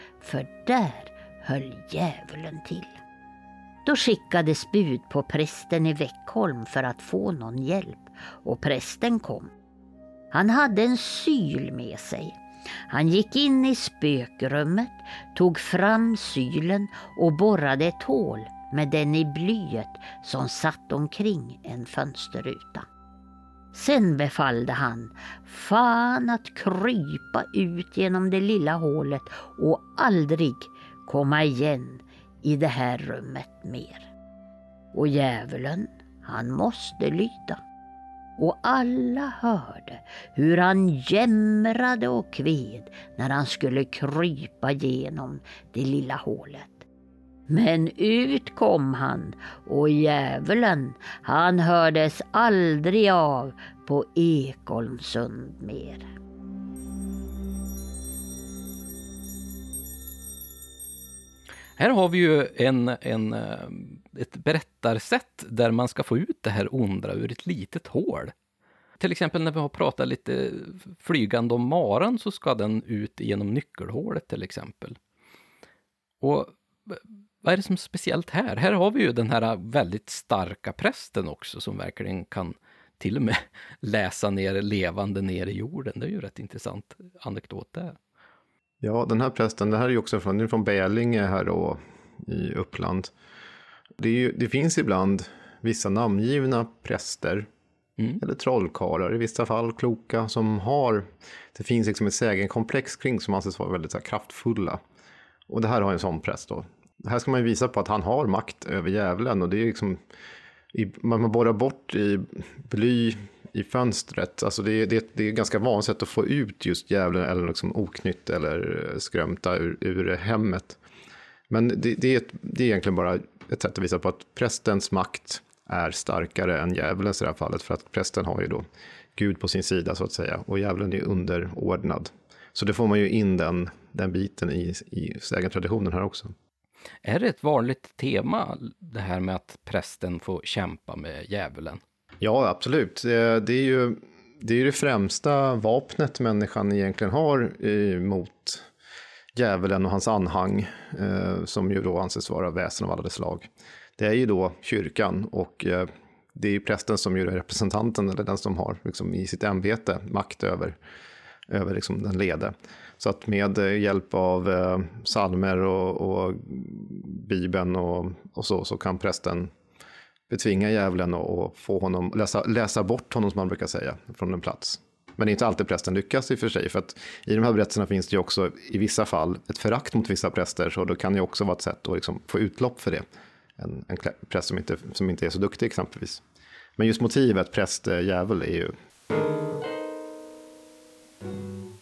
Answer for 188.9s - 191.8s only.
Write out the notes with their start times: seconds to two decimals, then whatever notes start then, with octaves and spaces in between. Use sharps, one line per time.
189.10 D3 D#3 G#3 B3 A4 A#4
189.62 D#4 C5 F#5
191.21 G2 F#4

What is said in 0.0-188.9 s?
för där höll djävulen till. Då skickades bud på prästen i Veckholm för att få någon hjälp och prästen kom. Han hade en syl med sig. Han gick in i spökrummet, tog fram sylen och borrade ett hål med den i blyet som satt omkring en fönsterruta. Sen befallde han fan att krypa ut genom det lilla hålet och aldrig komma igen i det här rummet mer. Och djävulen, han måste lyda. Och alla hörde hur han jämrade och kved när han skulle krypa genom det lilla hålet. Men ut kom han och djävulen, han hördes aldrig av på Ekolmsund mer. Här har vi ju en, en, eh, ett berättarsätt där man ska få ut det här onda ur ett litet hål. Till exempel när vi har pratat lite flygande om maran så ska den ut genom nyckelhålet till exempel. Och vad är det som är speciellt här? Här har vi ju den här väldigt starka prästen också som verkligen kan till och med läsa ner levande ner i jorden. Det är ju rätt intressant anekdot där. Ja, den här prästen, det här är ju också från, från Bälinge här då i Uppland. Det, ju, det finns ibland vissa namngivna präster mm. eller trollkarlar, i vissa fall kloka, som har, det finns liksom ett sägenkomplex kring som anses vara väldigt här, kraftfulla. Och det här har en sån präst då. Här ska man ju visa på att han har makt över djävulen och det är liksom, i, man borrar bort i bly i fönstret. Alltså det, är, det, det är ganska vanligt sätt att få ut just djävulen eller liksom oknytt eller eh, skrömta ur, ur hemmet. Men det, det, är ett, det är egentligen bara ett sätt att visa på att prästens makt är starkare än djävulens i det här fallet. För att prästen har ju då Gud på sin sida så att säga och djävulen är underordnad. Så det får man ju in den, den biten i, i sägentraditionen här också. Är det ett vanligt tema, det här med att prästen får kämpa med djävulen? Ja, absolut. Eh, det är ju det, är det främsta vapnet människan egentligen har mot djävulen och hans anhang, eh, som ju då anses vara väsen av alla dess slag. Det är ju då kyrkan och eh, det är ju prästen som är representanten, eller den som har liksom, i sitt ämbete makt över, över liksom, den lede. Så att med hjälp av eh, salmer och, och Bibeln och, och så, så kan prästen betvinga djävulen och, få honom, läsa, läsa bort honom som man brukar säga, från en plats. Men det är inte alltid prästen lyckas i och för sig, för att i de här berättelserna finns det ju också i vissa fall ett förakt mot vissa präster, så då kan det också vara ett sätt att liksom få utlopp för det. En, en präst som inte, som inte är så duktig exempelvis. Men just motivet präst-djävul är ju